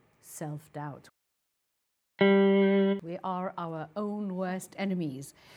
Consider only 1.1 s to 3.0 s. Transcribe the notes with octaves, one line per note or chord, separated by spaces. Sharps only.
G3